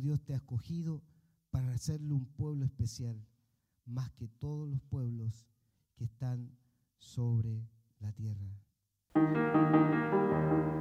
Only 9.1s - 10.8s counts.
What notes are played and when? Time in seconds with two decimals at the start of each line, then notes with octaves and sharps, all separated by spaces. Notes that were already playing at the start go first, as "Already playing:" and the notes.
9.15 D#3
9.35 A#3
9.54 D#3
9.73 D#3
9.92 A#3
10.12 G3
10.31 D#2
10.51 D#3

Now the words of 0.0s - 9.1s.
Dios te ha escogido para hacerle un pueblo especial, más que todos los pueblos que están sobre la tierra.